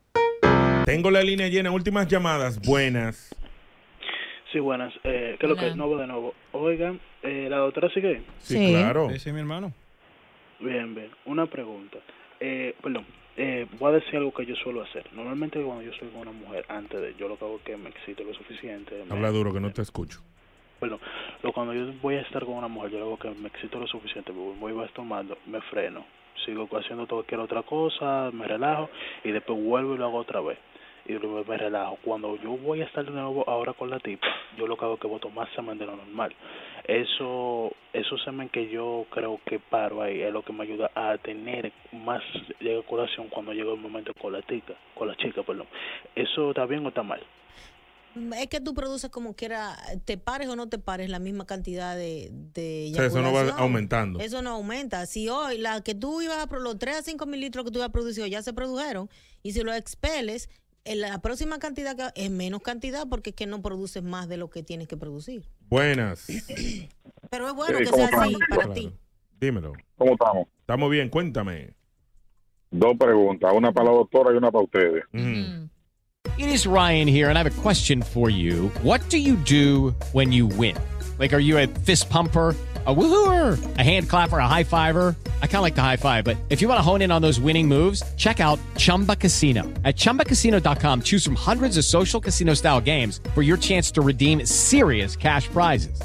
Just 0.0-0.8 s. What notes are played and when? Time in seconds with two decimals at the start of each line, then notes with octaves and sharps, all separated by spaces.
0.15 A#4
0.43 C2 C3 F3 G#4